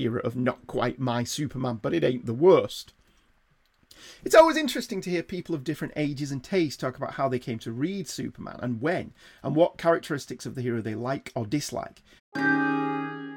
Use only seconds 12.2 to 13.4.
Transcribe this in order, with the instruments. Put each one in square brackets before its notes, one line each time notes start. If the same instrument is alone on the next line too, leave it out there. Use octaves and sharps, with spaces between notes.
[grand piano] D#3 A#6 [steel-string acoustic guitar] C#4 [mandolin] G4 G6 [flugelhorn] G#4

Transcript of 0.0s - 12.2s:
era of not quite my Superman, but it ain't the worst. It's always interesting to hear people of different ages and tastes talk about how they came to read Superman and when, and what characteristics of the hero they like or dislike.